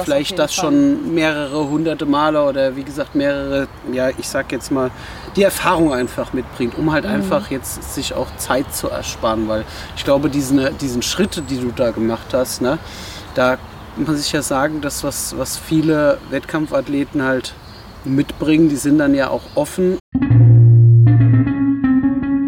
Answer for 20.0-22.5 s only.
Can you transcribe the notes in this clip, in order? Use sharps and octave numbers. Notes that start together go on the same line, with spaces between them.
C4
C#4
A#2 D4
D4
C#4
C4
C#4
C4
C#4
C#4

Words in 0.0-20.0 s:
vielleicht das Fall. schon mehrere hunderte Male oder wie gesagt mehrere, ja ich sag jetzt mal, die Erfahrung einfach mitbringt, um Mhm. halt einfach jetzt sich auch Zeit zu ersparen, weil ich glaube, diesen, diesen Schritte, die du da gemacht hast, ne, da muss ich ja sagen, das was, was viele Wettkampfathleten halt mitbringen, die sind dann ja auch offen